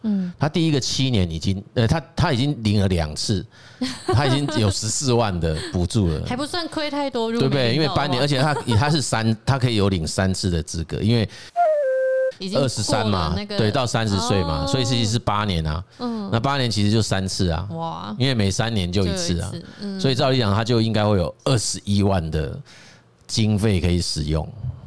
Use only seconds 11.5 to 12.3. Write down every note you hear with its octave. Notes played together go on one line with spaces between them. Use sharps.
F5
D#5
D5
C5